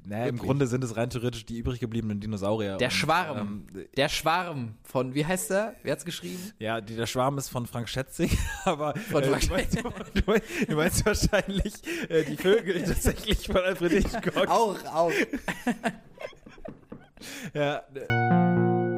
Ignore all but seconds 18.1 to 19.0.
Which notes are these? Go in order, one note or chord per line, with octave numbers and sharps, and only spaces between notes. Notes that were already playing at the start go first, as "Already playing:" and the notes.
Already playing: A#2 F#5
F3
A#2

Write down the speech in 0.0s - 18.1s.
Naja, im. Grunde sind es rein theoretisch die übrig gebliebenen Dinosaurier. Der Und, Schwarm. ähm, der Schwarm von, wie heißt er? Wer hat's geschrieben? ja, die, der Schwarm ist von Frank Schätzing, aber Von äh, du, meinst, du, meinst, du meinst wahrscheinlich äh, die Vögel tatsächlich von Alfred Hitchcock. Auch, auch. Ja,